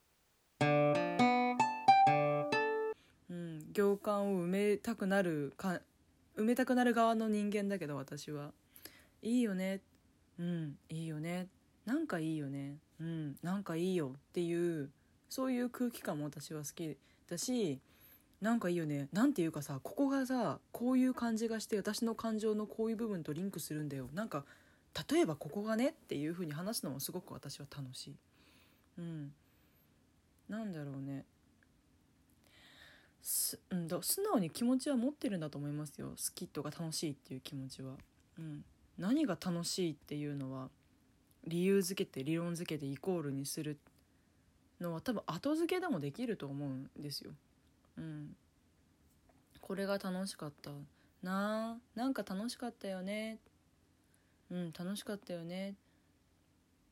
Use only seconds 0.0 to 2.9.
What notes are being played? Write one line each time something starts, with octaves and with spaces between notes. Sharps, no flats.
D3
F3
B3
A5
G5
D3
A4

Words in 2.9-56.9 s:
うん。行間を埋めたくなるか埋めたくなる側の人間だけど私は。いいよね。うん。いいよね。なんかいいよね。うんなんかいいよっていうそういう空気感も私は好きだしなんかいいよね。なんていうかさここがさこういう感じがして私の感情のこういう部分とリンクするんだよ。なんか例えばここがねっていう風に話すのもすごく私は楽しい。うん。なんだろうね。す、うん、だ素直に気持ちは持ってるんだと思いますよ。好きとか楽しいっていう気持ちは、うん、何が楽しいっていうのは理由付けて理論付けてイコールにするのは多分後付けでもできると思うんですよ。うん、これが楽しかったな。あなんか楽しかったよね。うん楽しかったよね。